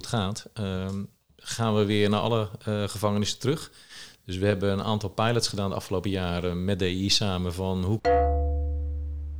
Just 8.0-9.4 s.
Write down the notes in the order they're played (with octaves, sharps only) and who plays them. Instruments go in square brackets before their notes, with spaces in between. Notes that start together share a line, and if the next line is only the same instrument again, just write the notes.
[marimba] D2 B4 F5